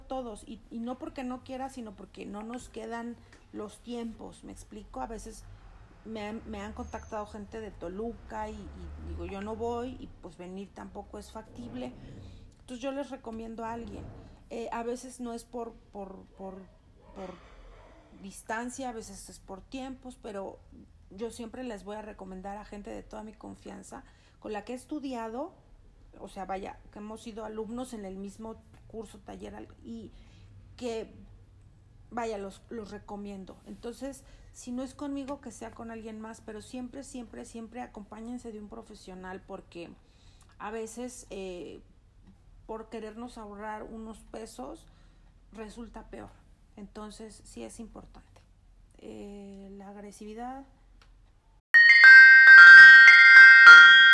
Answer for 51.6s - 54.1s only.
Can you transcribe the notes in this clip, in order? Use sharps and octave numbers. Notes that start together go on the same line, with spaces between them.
A#6
C7
G6
G6
F6
G6
A#6
C7
G6
F6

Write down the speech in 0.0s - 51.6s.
todos y, no porque no quiera, sino porque no nos quedan los tiempos, me explico, a veces me han, contactado gente de Toluca y, digo, yo no voy y pues venir tampoco es factible. Entonces yo les recomiendo a alguien. Eh, a veces no es por, por, por, por distancia, a veces es por tiempos, pero yo siempre les voy a recomendar a gente de toda mi confianza con la que he estudiado, o sea, vaya, que hemos sido alumnos en el mismo curso, taller y que vaya, los, los recomiendo. Entonces, si no es conmigo, que sea con alguien más, pero siempre, siempre, siempre acompáñense de un profesional porque a veces eh, por querernos ahorrar unos pesos resulta peor. Entonces, sí es importante. Eh, la agresividad